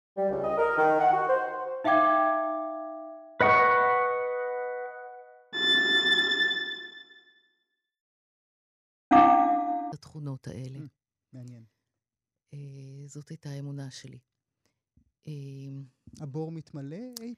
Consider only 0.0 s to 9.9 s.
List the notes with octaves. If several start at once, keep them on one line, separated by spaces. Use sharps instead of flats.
G3
C#2
D#5
A#4
D#3
F#5
F#4
C5
D#4 E5 F5 G5 D6 G#6
B4 D#5 F#5 C#6
A6
C#4 D4 E4 F5 D6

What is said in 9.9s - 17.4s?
התכונות האלה. Mm. מעניין. אה, זאת הייתה האמונה שלי. אה, הבור מתמלא אי